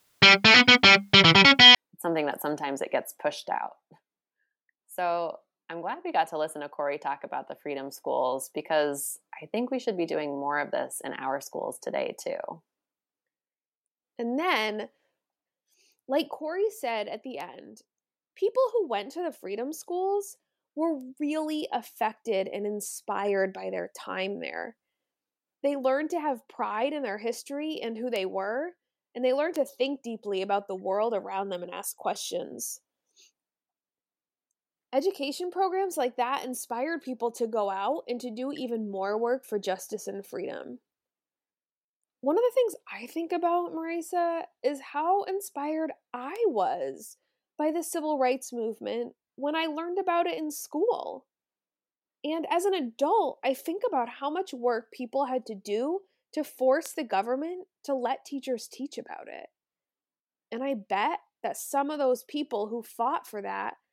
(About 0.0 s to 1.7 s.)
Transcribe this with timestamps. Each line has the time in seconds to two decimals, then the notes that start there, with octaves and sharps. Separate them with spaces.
0.23 G3
0.45 A3
0.54 B3
0.68 B3
0.84 G3
1.14 G3
1.25 E3
1.35 G3
1.45 C#4
1.60 B3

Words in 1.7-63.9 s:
something that sometimes it gets pushed out. So I'm glad we got to listen to Corey talk about the freedom schools because I think we should be doing more of this in our schools today too. And then, like Corey said at the end, people who went to the freedom schools were really affected and inspired by their time there. They learned to have pride in their history and who they were, and they learn to think deeply about the world around them and ask questions. Education programs like that inspired people to go out and to do even more work for justice and freedom. One of the things I think about, Marisa, is how inspired I was by the civil rights movement when I learned about it in school. And as an adult, I think about how much work people had to do to force the government to let teachers teach about it. And I bet that some of those people who fought for that